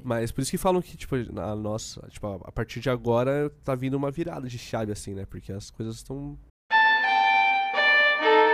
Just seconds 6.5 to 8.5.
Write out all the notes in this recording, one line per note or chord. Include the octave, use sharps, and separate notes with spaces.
A5
G5
D5
D#4 A4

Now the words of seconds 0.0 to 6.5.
Mas por isso que falam que, tipo, a nossa, tipo, a partir de agora tá vindo uma virada de chave, assim, né? Porque as coisas estão.